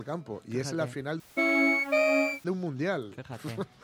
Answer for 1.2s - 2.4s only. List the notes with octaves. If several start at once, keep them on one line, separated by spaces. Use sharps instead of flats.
C#4 E4 C#7
D#5 D7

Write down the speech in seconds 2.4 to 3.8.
de un Mundial. Fíjate.